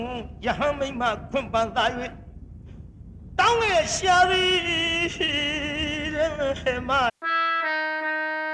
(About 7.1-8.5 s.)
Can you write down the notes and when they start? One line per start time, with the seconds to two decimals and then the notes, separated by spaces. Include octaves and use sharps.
7.24 E4
7.63 D#4
8.02 D#4